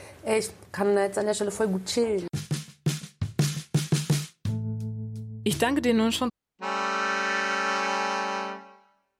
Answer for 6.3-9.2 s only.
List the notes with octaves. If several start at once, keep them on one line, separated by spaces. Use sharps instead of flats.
G3 A3 C#4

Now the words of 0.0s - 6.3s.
ey, ich kann jetzt an der Stelle voll gut chillen. Ich danke dir nun schon